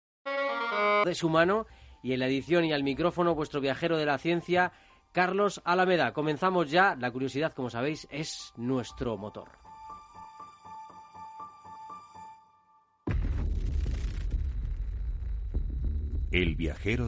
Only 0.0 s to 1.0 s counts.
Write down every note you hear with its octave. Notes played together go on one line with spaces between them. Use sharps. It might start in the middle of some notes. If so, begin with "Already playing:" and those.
C#4
C#4
A#3
A#3
G#3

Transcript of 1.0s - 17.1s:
de su mano, y en la edición y al micrófono, vuestro viajero de la ciencia, Carlos Alameda. Comenzamos ya. La curiosidad, como sabéis, es nuestro motor. El viajero